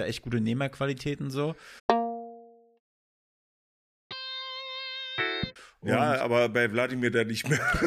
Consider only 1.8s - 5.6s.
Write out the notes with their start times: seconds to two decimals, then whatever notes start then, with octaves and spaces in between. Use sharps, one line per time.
1.90 A#3
4.12 C5
5.18 E4 F#4 A4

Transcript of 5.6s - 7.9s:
Ja, aber bei Wladimir da nicht mehr.